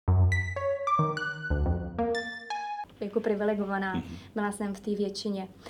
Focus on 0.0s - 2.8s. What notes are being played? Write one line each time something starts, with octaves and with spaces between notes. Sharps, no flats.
F#2
B6
C#5
D6
D#3
F#6
D2
F2
A#3
A6
G#5